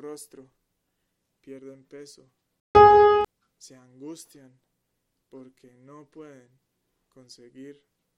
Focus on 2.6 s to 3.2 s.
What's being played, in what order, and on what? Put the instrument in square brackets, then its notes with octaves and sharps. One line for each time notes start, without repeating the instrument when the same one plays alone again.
[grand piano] G#4